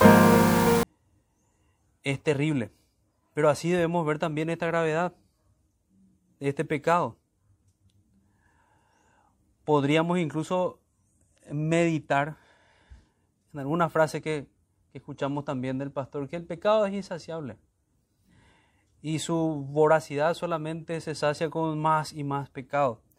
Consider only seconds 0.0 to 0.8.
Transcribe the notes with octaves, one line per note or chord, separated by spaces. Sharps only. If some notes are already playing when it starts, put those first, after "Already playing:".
G#1 G#2 F3 A#3 C5 D#5
C5
A#4